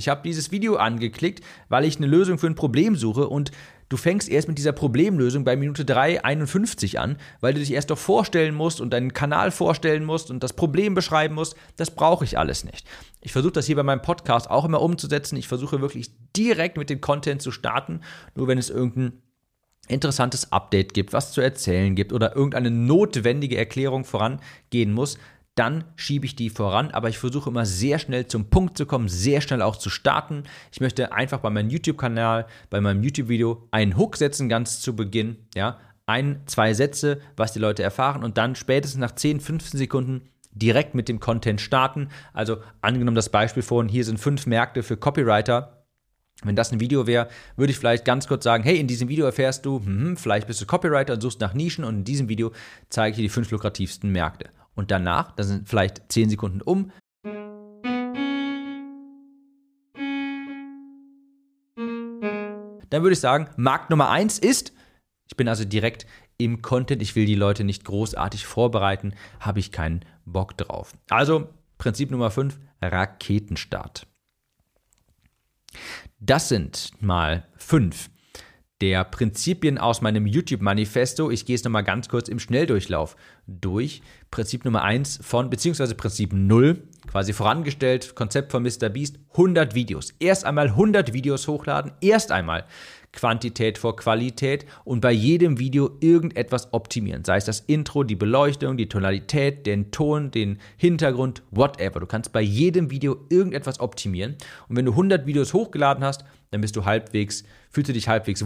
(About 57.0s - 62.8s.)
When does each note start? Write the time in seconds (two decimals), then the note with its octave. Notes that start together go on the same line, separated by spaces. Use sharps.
57.24 G#3
57.84 B3
58.15 C#4
59.96 C#4
61.77 A#3
62.22 G#3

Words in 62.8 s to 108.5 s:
dann würde ich sagen, Markt Nummer 1 ist, ich bin also direkt im Content, ich will die Leute nicht großartig vorbereiten, habe ich keinen Bock drauf. Also Prinzip Nummer 5, Raketenstart. Das sind mal fünf der Prinzipien aus meinem YouTube-Manifesto. Ich gehe es nochmal ganz kurz im Schnelldurchlauf durch. Prinzip Nummer 1 von, beziehungsweise Prinzip 0, quasi vorangestellt, Konzept von Mr. Beast, 100 Videos. Erst einmal 100 Videos hochladen, erst einmal Quantität vor Qualität und bei jedem Video irgendetwas optimieren. Sei es das Intro, die Beleuchtung, die Tonalität, den Ton, den Hintergrund, whatever. Du kannst bei jedem Video irgendetwas optimieren. Und wenn du 100 Videos hochgeladen hast, dann bist du halbwegs, fühlst du dich halbwegs